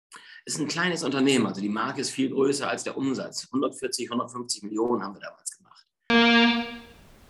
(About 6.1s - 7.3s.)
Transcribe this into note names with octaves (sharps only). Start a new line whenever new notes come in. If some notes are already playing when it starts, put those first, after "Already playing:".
Already playing: A#3